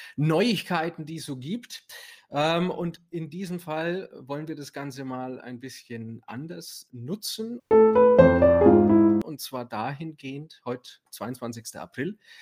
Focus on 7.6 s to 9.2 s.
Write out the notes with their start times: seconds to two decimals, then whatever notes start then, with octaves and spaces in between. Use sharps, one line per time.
7.71 A3 A4
7.95 B4
8.19 F2 C5
8.42 D5
8.61 G#4
8.65 G#2 F4
8.89 E4